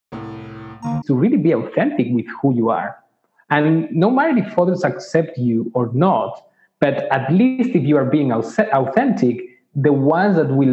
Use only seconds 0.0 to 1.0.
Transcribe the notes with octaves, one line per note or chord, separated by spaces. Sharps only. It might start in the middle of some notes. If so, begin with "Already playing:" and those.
C2 A2
D3 D#3 A#3 A#5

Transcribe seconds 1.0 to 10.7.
to really be authentic with who you are. And no matter if others accept you or not, but at least if you are being authentic, the ones that will